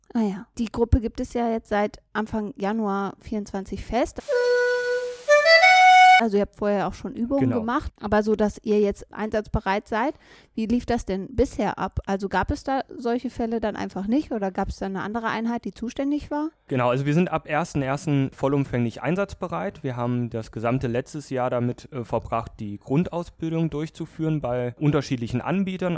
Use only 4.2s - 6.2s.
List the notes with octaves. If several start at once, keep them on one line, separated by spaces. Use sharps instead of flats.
D5
B4
D5
E5
F#5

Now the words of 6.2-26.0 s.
Also ihr habt vorher auch schon Übungen genau. gemacht. Aber so, dass ihr jetzt einsatzbereit seid, wie lief das denn bisher ab? Also gab es da solche Fälle dann einfach nicht oder gab es da eine andere Einheit, die zuständig war? Genau, also wir sind ab 1.1. vollumfänglich einsatzbereit. Wir haben das gesamte letztes Jahr damit äh, verbracht, die Grundausbildung durchzuführen bei unterschiedlichen Anbietern,